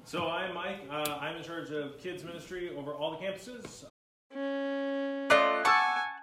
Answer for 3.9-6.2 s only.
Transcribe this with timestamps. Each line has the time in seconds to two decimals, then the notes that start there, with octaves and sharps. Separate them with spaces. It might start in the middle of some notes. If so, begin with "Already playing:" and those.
4.33 C#4
5.30 A3 F4 D5 D#5 D6 F#6
5.65 F#5 G#5 A5 C#6 D6 E6